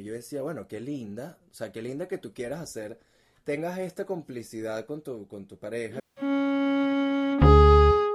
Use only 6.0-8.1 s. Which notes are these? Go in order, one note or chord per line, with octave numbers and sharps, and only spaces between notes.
C#4
D2 G#4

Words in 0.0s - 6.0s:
Y yo decía, bueno, qué linda, o sea, qué linda que tú quieras hacer, tengas esta complicidad con tu, con tu pareja.